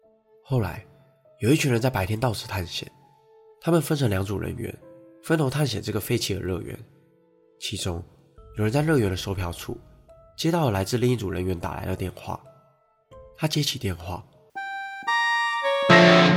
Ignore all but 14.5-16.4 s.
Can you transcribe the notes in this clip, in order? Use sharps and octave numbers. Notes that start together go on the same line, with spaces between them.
G5
A#5 D6
C#5
D3 F3 C4 A4 E5 A#6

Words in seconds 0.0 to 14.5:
后来，有一群人在白天到此探险，他们分成两组人员，分头探险这个废弃的乐园。其中，有人在乐园的售票处接到了来自另一组人员打来的电话，他接起电话，